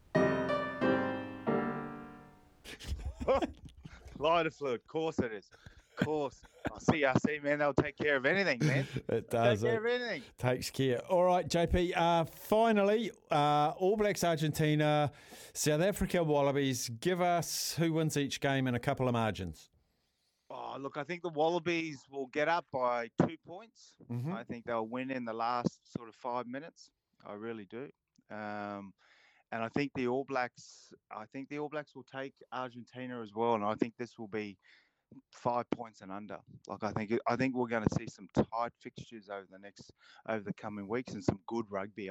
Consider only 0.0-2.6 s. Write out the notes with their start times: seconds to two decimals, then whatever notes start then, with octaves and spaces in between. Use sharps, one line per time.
0.15 F2 C3 G3 D#5
0.49 D5
0.81 G#2 G3 C4 C5
1.47 D3 G3 A#3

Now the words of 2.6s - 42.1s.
Lighter fluid, of course it is. Of course. I see, I see, man. They'll take care of anything, man. It does. Take care of anything. Takes care. All right, JP. Uh, finally, uh, All Blacks Argentina, South Africa Wallabies. Give us who wins each game in a couple of margins. Oh, look, I think the Wallabies will get up by two points. Mhm. I think they'll win in the last sort of five minutes. I really do. Um, and I think the All Blacks, I think the All Blacks will take Argentina as well. And I think this will be five points and under. Like I think, I think we're going to see some tight fixtures over the next, over the coming weeks, and some good rugby.